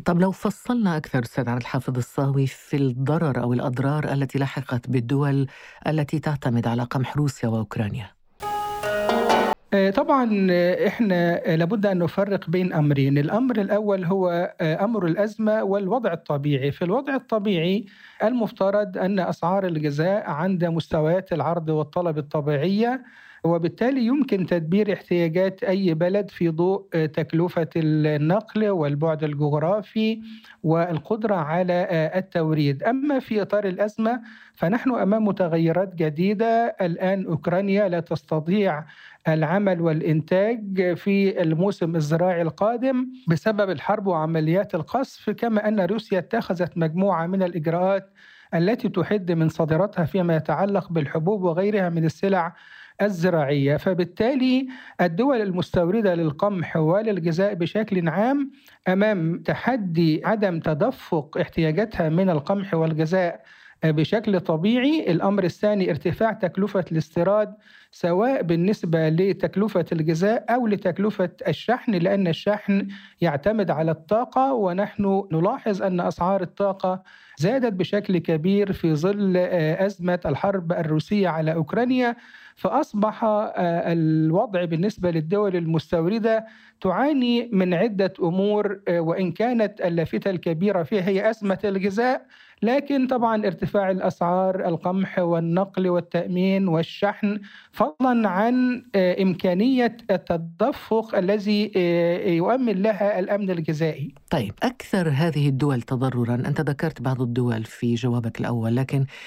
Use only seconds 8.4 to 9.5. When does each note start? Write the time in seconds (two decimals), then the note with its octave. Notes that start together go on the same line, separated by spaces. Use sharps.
8.42 G#4
8.83 G#3 A#4
9.09 A#3
9.29 F#3 G#3 B3 D4